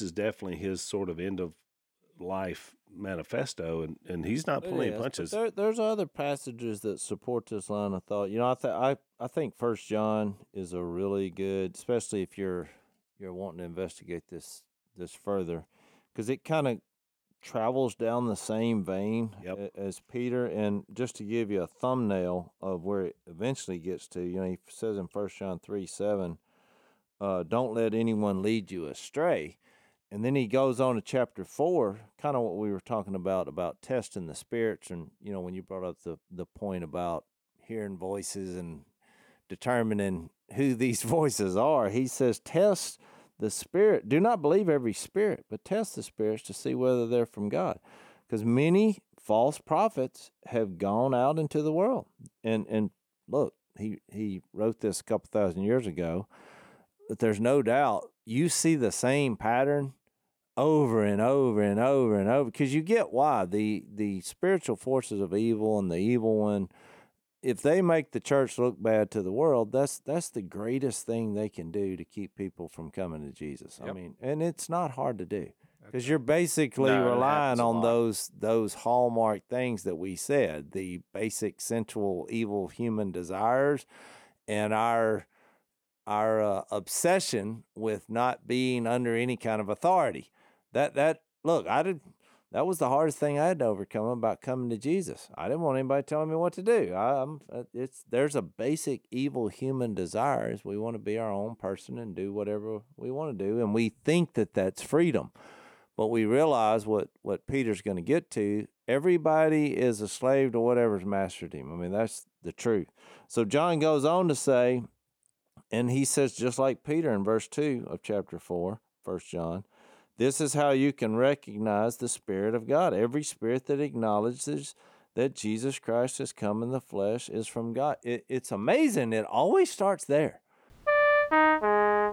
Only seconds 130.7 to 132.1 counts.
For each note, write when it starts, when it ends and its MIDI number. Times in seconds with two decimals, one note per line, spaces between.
130.88 131.26 74
131.32 131.55 63
131.63 132.08 56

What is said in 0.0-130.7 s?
is definitely his sort of end of life manifesto, and, and he's not pulling is, any punches. There, there's other passages that support this line of thought. You know, I th- I I think First John is a really good, especially if you're you're wanting to investigate this this further, because it kind of travels down the same vein Yep. as Peter. And just to give you a thumbnail of where it eventually gets to, you know, he says in First John three seven, uh, "Don't let anyone lead you astray." And then he goes on to chapter four, kind of what we were talking about about testing the spirits, and you know when you brought up the the point about hearing voices and determining who these voices are. He says, test the spirit. Do not believe every spirit, but test the spirits to see whether they're from God. Because many false prophets have gone out into the world. And and look, he, he wrote this a couple thousand years ago. But there's no doubt you see the same pattern over and over and over and over because you get why the the spiritual forces of evil and the evil one if they make the church look bad to the world, that's that's the greatest thing they can do to keep people from coming to Jesus. I mean, and it's not hard to do because you're basically No, relying on those those hallmark things that we said, the basic sensual evil human desires, and our our uh, obsession with not being under any kind of authority. That that look, I did. That was the hardest thing I had to overcome about coming to Jesus. I didn't want anybody telling me what to do. I, I'm. uh, It's there's a basic evil human desire is we want to be our own person and do whatever we want to do, and we think that that's freedom. But we realize what what Peter's going to get to. Everybody is a slave to whatever's mastered him. I mean that's the truth. So John goes on to say, and he says just like Peter in verse two of chapter four, First John. This is how you can recognize the Spirit of God. Every spirit that acknowledges that Jesus Christ has come in the flesh is from God. It, it's amazing. It always starts there.